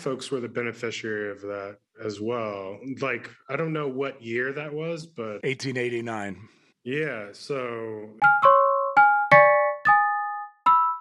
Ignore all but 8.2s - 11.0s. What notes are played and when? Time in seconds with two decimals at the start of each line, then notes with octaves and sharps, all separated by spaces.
8.22 G#5 F6
8.42 C#5 C6 C#6 E6
8.97 G#5 F6
9.32 D5 G#5 C#6 A6 B6 C#7
9.85 G#5 D#6 A6
10.66 B5 E6